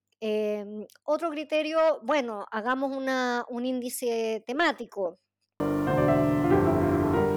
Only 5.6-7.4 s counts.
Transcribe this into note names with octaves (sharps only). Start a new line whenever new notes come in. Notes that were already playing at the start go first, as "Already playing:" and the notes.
Already playing: G1 G2 D3 A#4 C5 D5
E1 D2 D3 C5
D5
E5
F4
G1 F2 D3 G4
E4
F4
E4
A4
D3 G3 A#4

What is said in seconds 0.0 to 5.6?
Em, otro criterio, bueno, hagamos una, un índice temático,